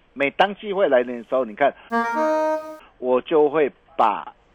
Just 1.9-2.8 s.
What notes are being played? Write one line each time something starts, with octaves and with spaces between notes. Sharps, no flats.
A#3
A#4
D#4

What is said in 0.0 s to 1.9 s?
每当机会来临的时候，你看